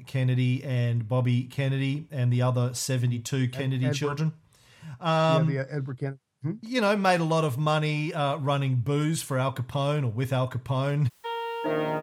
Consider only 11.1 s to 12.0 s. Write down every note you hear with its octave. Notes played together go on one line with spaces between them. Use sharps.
A#4
A#1 D#3 D#4 C5 E5